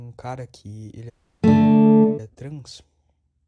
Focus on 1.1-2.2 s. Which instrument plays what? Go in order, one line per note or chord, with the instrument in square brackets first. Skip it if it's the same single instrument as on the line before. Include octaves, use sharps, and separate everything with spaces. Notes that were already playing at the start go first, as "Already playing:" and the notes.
[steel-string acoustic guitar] D3 A3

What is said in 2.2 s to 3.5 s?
é trans.